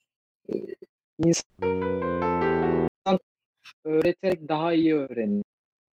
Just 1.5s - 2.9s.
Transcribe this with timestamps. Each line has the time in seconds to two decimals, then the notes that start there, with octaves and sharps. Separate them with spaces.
1.61 F#2 A#4
1.81 B4
2.02 F2 C5
2.22 A4
2.41 E2 G4
2.62 F#4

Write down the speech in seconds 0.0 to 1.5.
E,